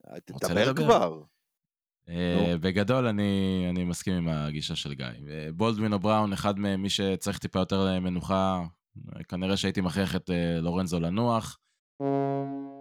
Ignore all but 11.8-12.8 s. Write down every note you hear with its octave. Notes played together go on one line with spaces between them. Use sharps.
C#3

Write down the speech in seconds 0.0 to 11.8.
רוצה תדבר? כבר. אה, בגדול אני, אני מסכים עם הגישה של גיא. אה, בולדווין או בראון, אחד מהם, מי שצריך טיפה יותר מנוחה, אה, כנראה שהייתי מכריח את אה, לורנזו לנוח,